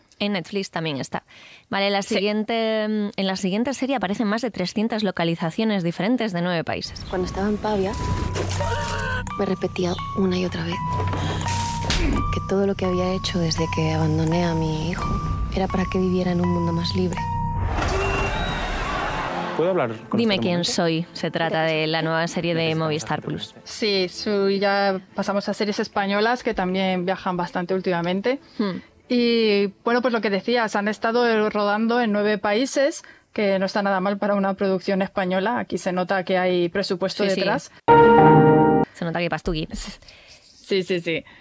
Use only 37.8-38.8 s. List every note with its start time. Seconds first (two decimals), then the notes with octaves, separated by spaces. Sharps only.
37.88 D2 A#4 A#5
38.03 A3
38.18 D#3 G4 G5
38.33 C3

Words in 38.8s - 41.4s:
Se nota que pastuqui. Sí, sí, sí.